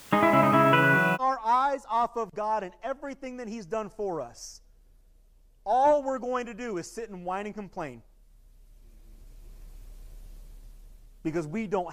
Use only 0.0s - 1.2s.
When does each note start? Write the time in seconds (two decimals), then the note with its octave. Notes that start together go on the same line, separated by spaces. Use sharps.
0.12 G#3 D#4
0.23 E4
0.33 C#3 E4
0.43 D#4
0.53 C#3 E4
0.73 E3 B4
0.93 F#3